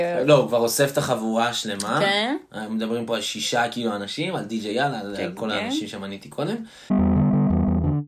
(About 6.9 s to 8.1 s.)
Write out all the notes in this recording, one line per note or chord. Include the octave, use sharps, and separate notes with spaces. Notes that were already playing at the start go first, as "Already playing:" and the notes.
Already playing: G3 B3
E2
D3
D3
E2
E2
D3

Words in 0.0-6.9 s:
לא, הוא כבר אוסף את החבורה השלמה. כן. אה, מדברים פה על שישה כאילו אנשים, על די.ג'יי יאללה, על כן, כל כן. האנשים שמניתי קודם.